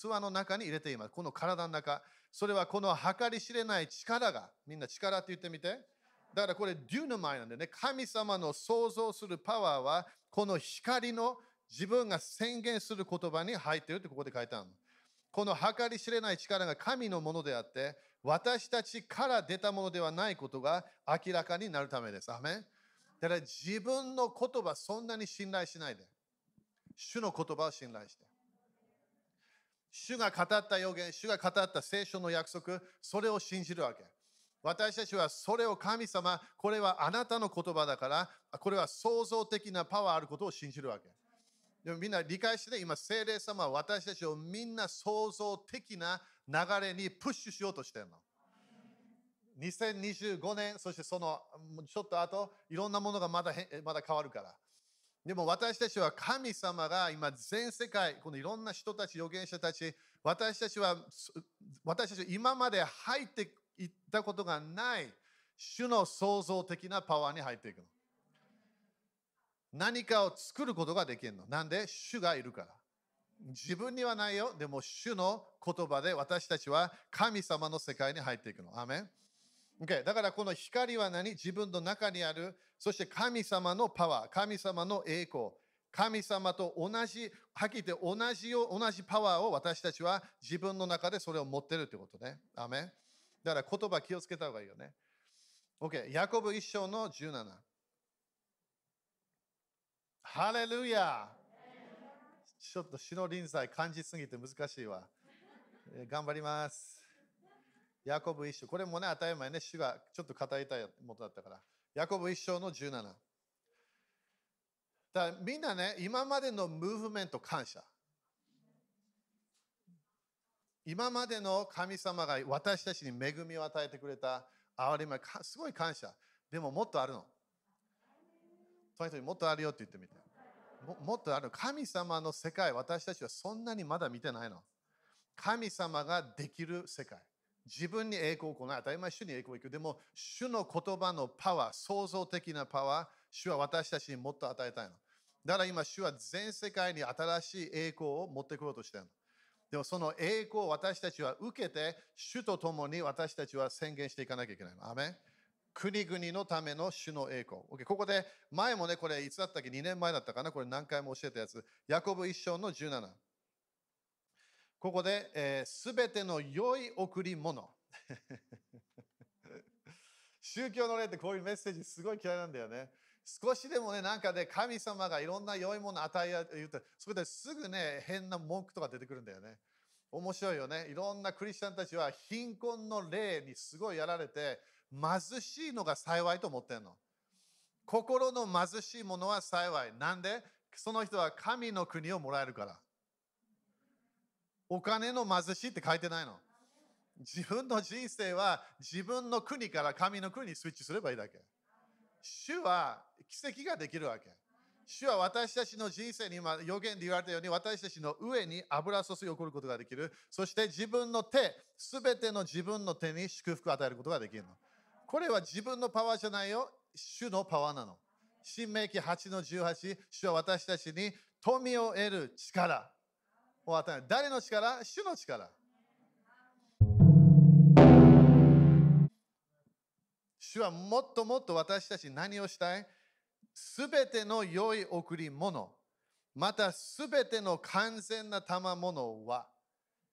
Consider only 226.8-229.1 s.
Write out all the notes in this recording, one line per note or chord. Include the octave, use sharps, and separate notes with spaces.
G#2
D3 E3 F3
E2 C3